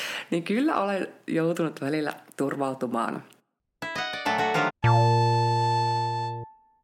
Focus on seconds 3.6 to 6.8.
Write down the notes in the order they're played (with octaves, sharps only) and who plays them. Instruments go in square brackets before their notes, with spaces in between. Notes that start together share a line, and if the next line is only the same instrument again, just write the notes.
[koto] E4
D#5 F#5
D5
A#2 F#3 A3 A4
A3 F#4
D3 D#3 F3 F#3 F4 G4
[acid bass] A#2 [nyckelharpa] A5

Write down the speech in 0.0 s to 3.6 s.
niin kyllä olen joutunut välillä turvautumaan